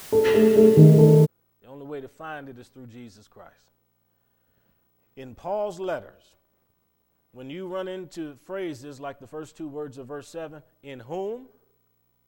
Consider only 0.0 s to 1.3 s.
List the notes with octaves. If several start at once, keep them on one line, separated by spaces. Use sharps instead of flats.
A4
A3
A3
D#3
A4